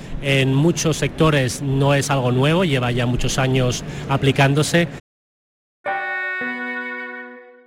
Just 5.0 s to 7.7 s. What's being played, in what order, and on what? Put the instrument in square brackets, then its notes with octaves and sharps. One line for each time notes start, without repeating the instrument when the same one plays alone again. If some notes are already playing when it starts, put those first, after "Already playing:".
[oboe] F#4 [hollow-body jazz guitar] D5 G5
[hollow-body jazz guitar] B3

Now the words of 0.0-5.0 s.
en muchos sectores no es algo nuevo, lleva ya muchos años aplicándose.